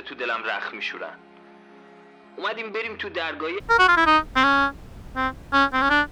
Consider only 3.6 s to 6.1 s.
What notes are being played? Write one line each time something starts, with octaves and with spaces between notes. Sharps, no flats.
A#4
F#4
F4
E4
D#4
C4
C#4
C4
C#4
C4
C#4
D4